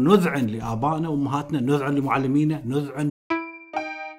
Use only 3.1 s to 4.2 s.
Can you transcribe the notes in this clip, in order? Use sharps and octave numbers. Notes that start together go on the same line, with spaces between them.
E4 D7
D#4 G5